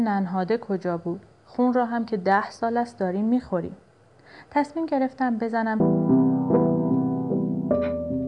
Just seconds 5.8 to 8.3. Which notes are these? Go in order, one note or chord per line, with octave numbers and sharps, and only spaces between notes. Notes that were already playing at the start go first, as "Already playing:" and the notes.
Already playing: E3 G3 B3
C3
E3 G3 B3
C3
E3 G3 B3
E2 D5
C3